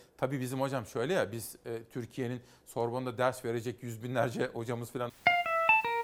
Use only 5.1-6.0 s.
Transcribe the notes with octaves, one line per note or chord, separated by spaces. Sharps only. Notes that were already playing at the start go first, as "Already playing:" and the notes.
F5
E5
A5
A#4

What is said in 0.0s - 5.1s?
Tabii bizim hocam şöyle ya biz e, Türkiye'nin Sorbon'da ders verecek yüz binlerce hocamız falan